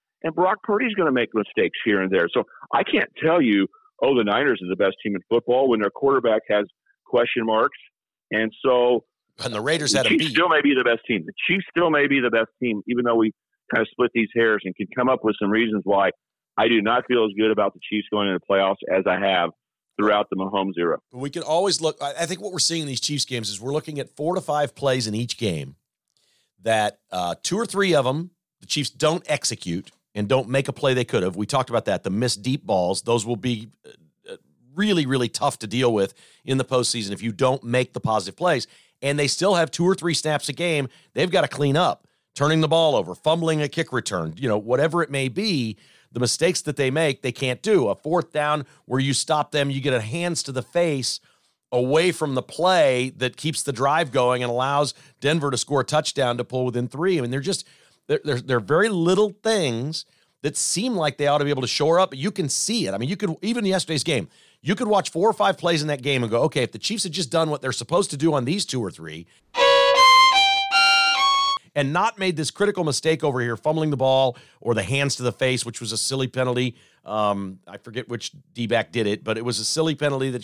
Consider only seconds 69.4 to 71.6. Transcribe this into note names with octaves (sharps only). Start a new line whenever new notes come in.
B4 C#5
C6
G5
G5 F6
C#6